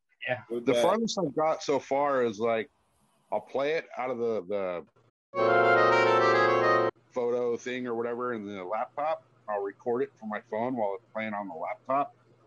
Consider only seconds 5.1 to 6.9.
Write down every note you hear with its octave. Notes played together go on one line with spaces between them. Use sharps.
A#2 F#3 A3 C4 C#5
F5
F5
D#5
A#4
A4
G4
G#4
C#5
D#5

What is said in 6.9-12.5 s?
photo thing or whatever in the laptop. I'll record it from my phone while it's playing on the laptop.